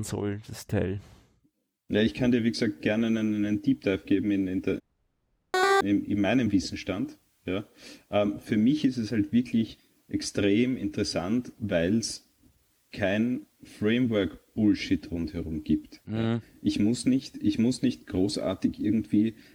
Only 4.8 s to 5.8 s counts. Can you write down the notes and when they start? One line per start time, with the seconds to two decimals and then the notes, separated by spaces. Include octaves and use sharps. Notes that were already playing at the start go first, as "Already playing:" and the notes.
5.54 F#4
5.63 G4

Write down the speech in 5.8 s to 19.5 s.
in, in meinem Wissensstand. Ja. Ähm, für mich ist es halt wirklich extrem interessant, weil es kein Framework-Bullshit rundherum gibt. Mhm. Ich muss nicht, ich muss nicht großartig irgendwie